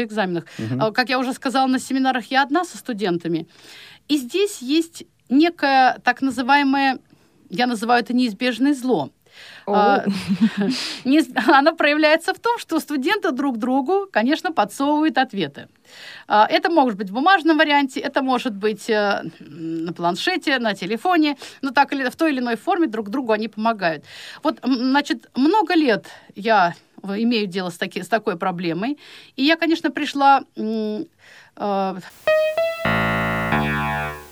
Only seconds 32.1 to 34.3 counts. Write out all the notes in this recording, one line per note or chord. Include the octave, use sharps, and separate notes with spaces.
D#5
E5
A1
D2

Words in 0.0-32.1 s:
и экзаменах. Э, Как я уже сказала, на семинарах я одна со студентами. И здесь есть некое так называемое, я называю это неизбежное зло. А, неиз- Оно проявляется в том, что студенты друг другу, конечно, подсовывают ответы. А, Это может быть в бумажном варианте, это может быть э, на планшете, на телефоне, но так или в той или иной форме друг другу они помогают. Вот, значит, много лет я в- имею дело с, таки, с такой проблемой, и я, конечно, пришла, э,